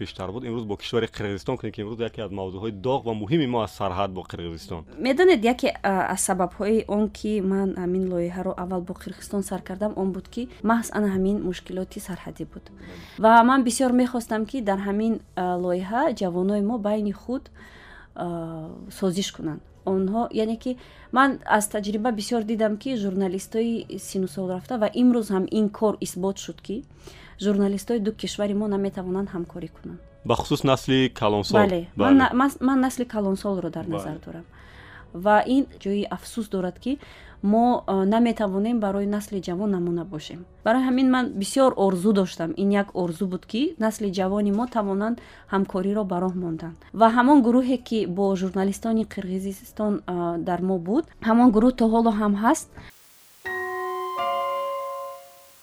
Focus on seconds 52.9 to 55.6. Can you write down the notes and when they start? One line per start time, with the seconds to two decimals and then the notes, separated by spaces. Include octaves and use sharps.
53.46 F#4 C6 A#6
54.18 C#5 F5 D6